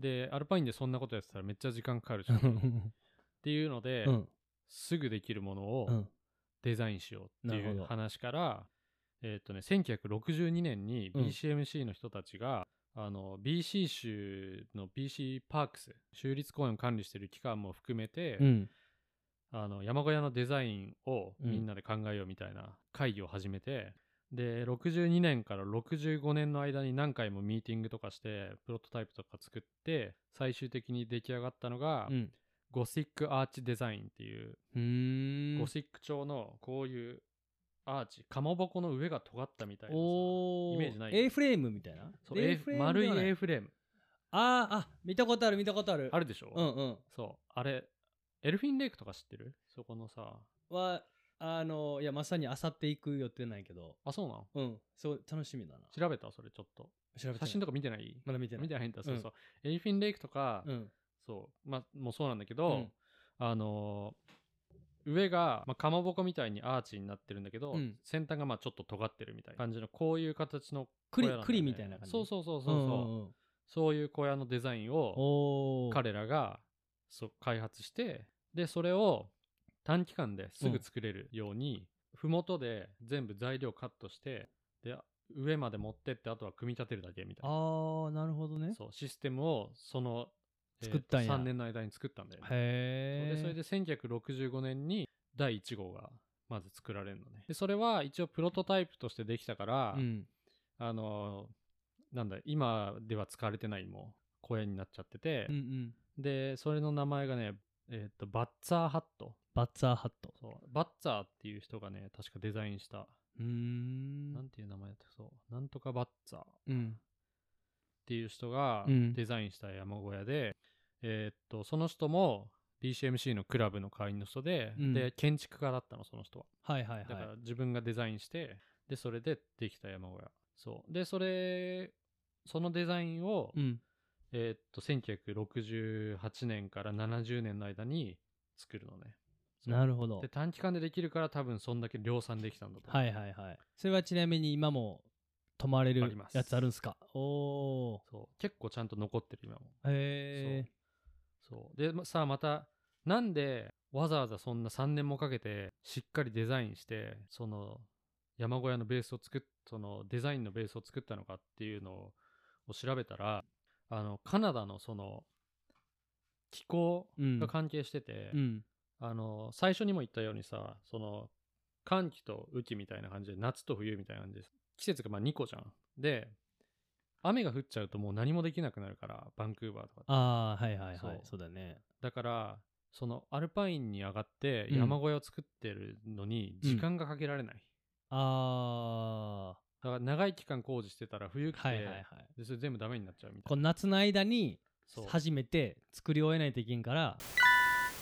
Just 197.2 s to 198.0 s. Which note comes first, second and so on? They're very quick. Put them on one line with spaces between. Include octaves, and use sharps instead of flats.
B6 F#6 B5 A6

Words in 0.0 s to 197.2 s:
でアルパインでそんなことやってたらめっちゃ時間かかるしっていうので、うん。すぐできるものうをん。デザインしようっていう話から、えっ、とね1962年にうん。BCMC の人たちが、あの BC 州の BC パークス州立公園を管理している機関も含めて、うん。あの山小屋のデザインをうん。みんなで考えようみたいな会議を始めて、で62年から65年の間に何回もミーティングとかしてプロトタイプとか作って最終的に出来上がったのが、うん ゴシックアーチデザインっていう、ゴシック調のこういう アーチかまぼこの上が尖ったみたいなイメージない A フレームみたいな？そう A フレーム丸い A フレーム。あーあ見たことある見たことある。あるでしょ、うんうん。そう。あれエルフィンレイクとか知ってる？そこのさ。はあのいやまさにあさって行く予定なんやけど。あそうなん？うん。そう楽しみだな。調べた？それちょっと。調べて写真とか見てない？まだ見てない。見てないんだ、うんそう。そうエリフィンレイクとか、うんそう。まあもうそうなんだけど、うん。あのー上が、まあ、かまぼこみたいにアーチになってるんだけど、うん。先端がまあちょっと尖ってるみたいな感じのこういう形の栗小屋ね。栗みたいな感じ？そうそうそうそうそう、んんん。そういう小屋のデザインを彼らがそう開発してでそれを短期間ですぐ作れるように、麓で全部材料カットしてで上まで持ってってあとは組み立てるだけみたいな。ああなるほどね。そうシステムをその、作ったんや。3年の間に作ったんだよね。へえそれで1965年に第1号が まず作られるのね。でそれは一応プロトタイプとしてできたから、うん。あのなんだ今では使われてないもう小屋になっちゃっててうんう、ん。でそれの名前がねえっ、とバッツァーハット。バッツァーハット。そう。バッツァーっていう人がね確かデザインした、うーん。なんていう名前だったそう。なんとかバッツァー。っうんていう人がうん。デザインした山小屋で、えーっとその人も BCMC のクラブの会員の人で、うん。で建築家だったのその人は。はいはいだからはい自分がデザインしてでそれでできた山小屋。そう。でそれそのデザインを、うん。えーっと1968年から70年の間に 作るのね。なるほど。で短期間でできるから多分そんだけ量産できたんだとはいはいはい。それはちなみに今も泊まれるやつあるんすか？おおそう。結構ちゃんと残ってる今も。へえそう。でまさあまた なんでわざわざそんな3年もかけてしっかりデザインしてその 山小屋のベースを作っそのデザインのベースを作ったのかっていうのを調べたらあのカナダのその気候うん。が関係してて、うん。あの最初にも言ったようにさその寒気と雨季みたいな感じで夏と冬みたいな感じで 季節がまあ2個じゃん。で雨が降っちゃうともう何もできなくなるからバンクーバーとかって。ああはいはいはい。そう。だね。だからそのアルパインに上がってうん。山小屋を作ってるのに時間がかけられない、あだから長い期間工事してたら冬来て、あはいはいはい。でそれ全部ダメになっちゃうみたこいな。の夏の間に初めて作り終えないといけんから。